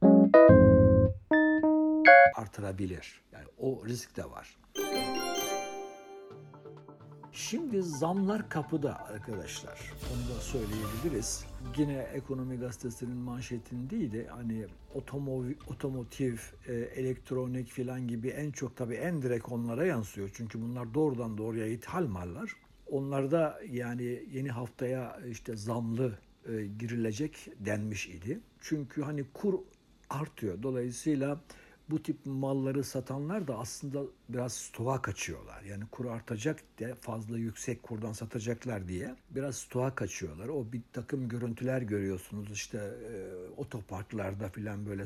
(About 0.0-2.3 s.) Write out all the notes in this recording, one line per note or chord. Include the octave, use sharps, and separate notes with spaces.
F#3 G#3 C#4
E4 B4 D#5
A1 F2 G#2 C5
D#4 A6
D#4
C#5 F5 F#6 G#6 C7 C#7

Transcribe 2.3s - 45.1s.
artırabilir. Yani o risk de var. Şimdi zamlar kapıda arkadaşlar. Onu da söyleyebiliriz. Yine Ekonomi Gazetesi'nin manşetindeydi. Hani otomotiv, otomotiv e, elektronik filan gibi en çok tabii en direkt onlara yansıyor. Çünkü bunlar doğrudan doğruya ithal mallar. Onlarda yani yeni haftaya işte zamlı e, girilecek denmiş idi. Çünkü hani kur artıyor. Dolayısıyla bu tip malları satanlar da aslında biraz stoğa kaçıyorlar. Yani kur artacak de fazla yüksek kurdan satacaklar diye biraz stoğa kaçıyorlar. O bir takım görüntüler görüyorsunuz işte e, otoparklarda filan böyle